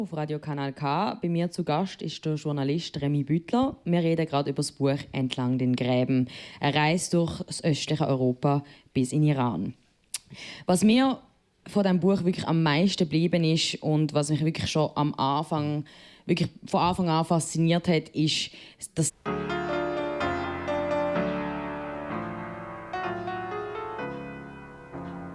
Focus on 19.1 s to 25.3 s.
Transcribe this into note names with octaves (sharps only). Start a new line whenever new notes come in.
D2 D3 F#3 G#4
F4
D4
F4
D4
F1 F2 C#3 F3 F4
F4
D4
D4
D2 D3 F#3
A1 A2 F3
F#4
B1 A2 F#3 F4
F#4
G#4
A4
C#2 C#3 F3 B4
F#1 F2 C#3 F3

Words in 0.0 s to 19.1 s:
auf Radio Kanal K. Bei mir zu Gast ist der Journalist Remy Büttler. Wir reden gerade über das Buch «Entlang den Gräben». Er reist durch das östliche Europa bis in Iran. Was mir von diesem Buch wirklich am meisten geblieben ist und was mich wirklich schon am Anfang wirklich von Anfang an fasziniert hat, ist, das